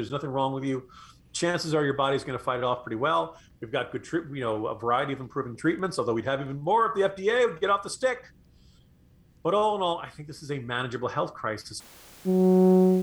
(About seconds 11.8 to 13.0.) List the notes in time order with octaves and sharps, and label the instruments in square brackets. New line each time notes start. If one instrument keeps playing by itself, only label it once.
[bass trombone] F#3